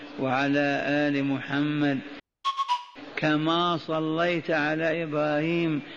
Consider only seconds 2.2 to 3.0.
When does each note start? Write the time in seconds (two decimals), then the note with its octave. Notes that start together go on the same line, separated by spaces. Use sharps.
2.45 C#6
2.57 C#6
2.68 B5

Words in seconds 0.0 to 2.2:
وعلى آل محمد